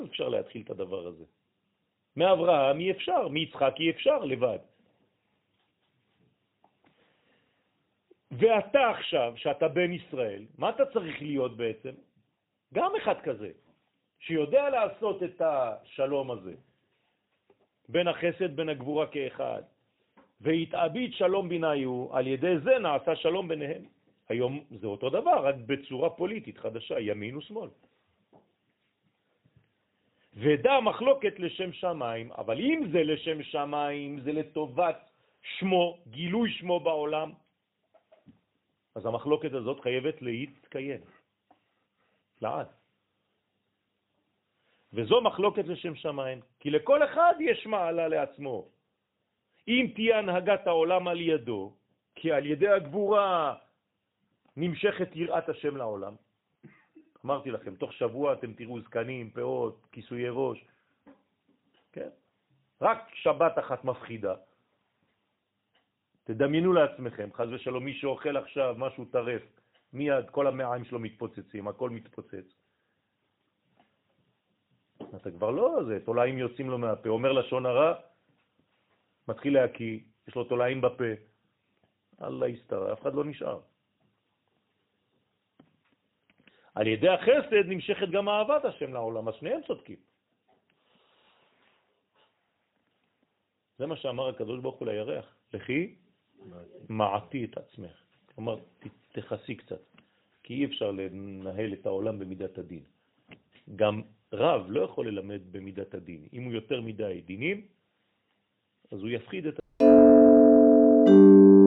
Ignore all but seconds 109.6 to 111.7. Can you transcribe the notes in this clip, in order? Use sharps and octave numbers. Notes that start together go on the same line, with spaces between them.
B3 D4 A4 C5 E5
G3 D4 G4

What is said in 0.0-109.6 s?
אפשר להתחיל את הדבר הזה. מאברהם אי אפשר, מיצחק אי אפשר לבד. ואתה עכשיו, שאתה בן ישראל, מה אתה צריך להיות בעצם? גם אחד כזה, שיודע לעשות את השלום הזה, בין החסד, בין הגבורה כאחד. והתאבית שלום ביניהו, על ידי זה נעשה שלום ביניהם. היום זה אותו דבר, רק בצורה פוליטית חדשה, ימין ושמאל. ודע מחלוקת לשם שמיים, אבל אם זה לשם שמיים, זה לטובת שמו, גילוי שמו בעולם, אז המחלוקת הזאת חייבת להתקיים, לעד. וזו מחלוקת לשם שמיים, כי לכל אחד יש מעלה לעצמו. אם תהיה הנהגת העולם על ידו, כי על ידי הגבורה נמשכת יראת השם לעולם, אמרתי לכם, תוך שבוע אתם תראו זקנים, פאות, כיסויי ראש, כן? רק שבת אחת מפחידה. תדמיינו לעצמכם, חז ושלום, מי שאוכל עכשיו משהו טרף, מיד כל המעיים שלו מתפוצצים, הכל מתפוצץ. אתה כבר לא זה, תולעים יוצאים לו מהפה, אומר לשון הרע, מתחיל להקיא, יש לו תולעים בפה, אללה יסתר, אף אחד לא נשאר. על ידי החסד נמשכת גם אהבת השם לעולם, אז שניהם צודקים. זה מה שאמר הקדוש ברוך הוא לירח, לכי מעטי את עצמך. כלומר, תכסי קצת, כי אי אפשר לנהל את העולם במידת הדין. גם רב לא יכול ללמד במידת הדין. אם הוא יותר מדי דינים, אז הוא יפחיד את